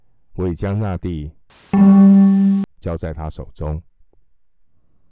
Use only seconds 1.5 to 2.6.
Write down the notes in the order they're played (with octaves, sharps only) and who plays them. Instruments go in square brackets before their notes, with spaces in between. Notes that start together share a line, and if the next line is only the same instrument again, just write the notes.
[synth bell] G3